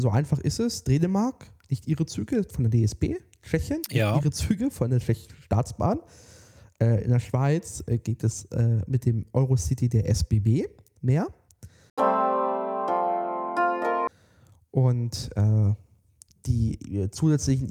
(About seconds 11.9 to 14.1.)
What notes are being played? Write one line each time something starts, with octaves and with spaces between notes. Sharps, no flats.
G3 A3 C4 C5
F3
F4
A#4 D#5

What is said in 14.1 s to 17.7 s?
Und äh, die äh, zusätzlichen